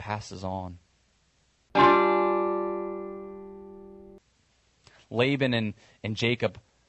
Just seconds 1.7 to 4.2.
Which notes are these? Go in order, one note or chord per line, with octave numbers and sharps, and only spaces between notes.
G3 D4 F4 G#5